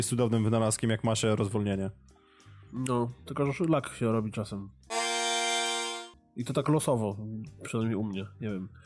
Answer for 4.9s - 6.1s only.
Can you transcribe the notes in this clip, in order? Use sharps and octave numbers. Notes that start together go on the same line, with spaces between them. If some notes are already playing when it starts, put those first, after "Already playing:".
A#3 F4 G5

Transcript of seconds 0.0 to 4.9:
jest cudownym wynalazkiem, jak ma się rozwolnienie. No, tylko że szlak się robi czasem.